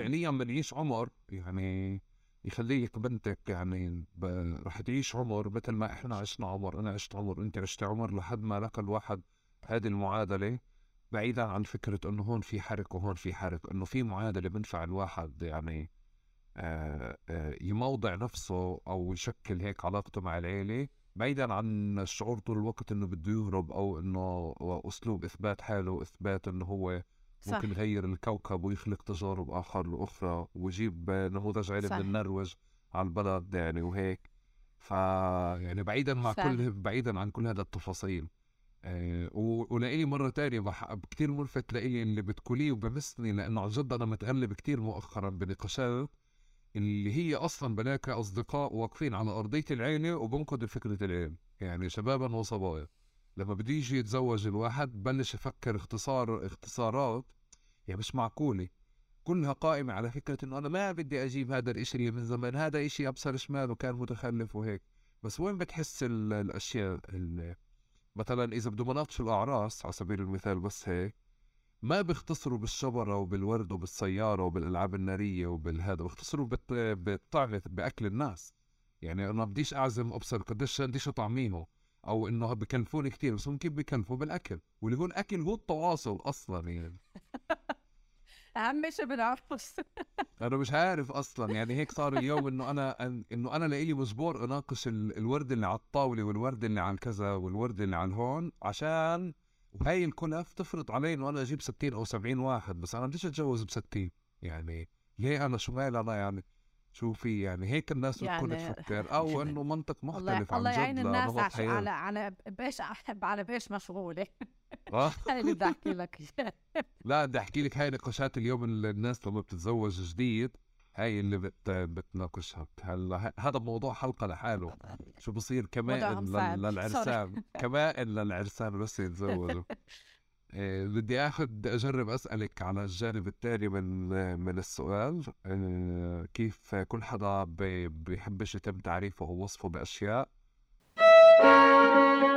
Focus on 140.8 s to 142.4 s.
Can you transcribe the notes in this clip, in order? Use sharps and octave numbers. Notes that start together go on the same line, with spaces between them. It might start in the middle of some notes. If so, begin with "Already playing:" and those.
E5
C#4 A#4
C#4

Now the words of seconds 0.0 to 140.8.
فعليا بنعيش عمر يعني يخليك بنتك يعني ب... رح تعيش عمر مثل ما إحنا عشنا عمر. أنا عشت عمر أنت عشت عمر لحد ما لك الواحد هذه المعادلة. بعيدا عن فكرة إنه هون في حرق وهون في حرق إنه في معادلة بنفع الواحد يعني يموضع نفسه أو يشكل هيك علاقته مع العيلة بعيدا عن الشعور طول الوقت إنه بده يهرب أو إنه أسلوب إثبات حاله وإثبات إنه هو صح. ممكن يغير الكوكب ويخلق تجارب آخر أخرى ويجيب نموذج علم النرويج على البلد يعني وهيك ف يعني بعيدا مع صح. كل بعيدا عن كل هذا التفاصيل آه ولإلي مرة تانية بح... كتير ملفت لإلي اللي بتقوليه وبمسني لأنه عن جد أنا متغلب كتير مؤخرا بنقاشات اللي هي أصلا بلاك أصدقاء واقفين على أرضية العيلة وبنقدوا فكرة العلم يعني شبابا وصبايا. لما بده يجي يتزوج الواحد بلش يفكر اختصار اختصارات يعني مش معقولة. كلها قائمة على فكرة إنه أنا ما بدي أجيب هذا الإشي من زمان هذا إشي أبصر شمال وكان متخلف وهيك. بس وين بتحس الأشياء مثلا إذا بده مناقش الأعراس على سبيل المثال بس هيك ما بيختصروا بالشبرة وبالورد وبالسيارة وبالألعاب النارية وبالهذا بيختصروا بالطعمة بأكل الناس. يعني أنا بديش أعزم أبصر قديش قديش طعمينه أو إنه بكلفوني كثير بس هم كيف بكلفوا بالأكل. واللي هو الأكل هو التواصل أصلا يعني. أهم شيء بالعرس. أنا مش عارف أصلا. يعني هيك صار اليوم إنه أنا إنه أنا لإلي مجبور أناقش الورد اللي على الطاولة والورد اللي على كذا والورد اللي على هون عشان وهي الكلف تفرض علي إنه أنا أجيب 60 أو 70 واحد بس أنا بديش أتجوز ب 60 يعني ليه أنا شو مالي أنا؟ يعني شوفي يعني هيك الناس يعني بتكون تفكر. أو إنه منطق مختلف عن الله يعين الناس على على بيش على بيش مشغولة. آه. هاي اللي بدي أحكي لك. لا بدي أحكي لك هاي نقاشات اليوم الناس لما بتتزوج جديد هاي اللي بت بتناقشها. هلا هذا موضوع حلقة لحاله. شو بصير؟ كمائن. لل- للعرسان. كمائن للعرسان بس يتزوجوا. إيه، بدي آخذ أجرب أسألك على الجانب الثاني من من السؤال. إيه، كيف كل حدا بي- بيحبش يتم تعريفه أو وصفه بأشياء.